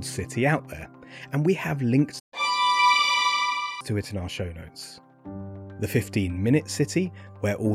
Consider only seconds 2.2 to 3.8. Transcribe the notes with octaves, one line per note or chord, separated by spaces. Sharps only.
B5 D6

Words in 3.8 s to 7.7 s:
to it in our show notes. The 15 minute city, where all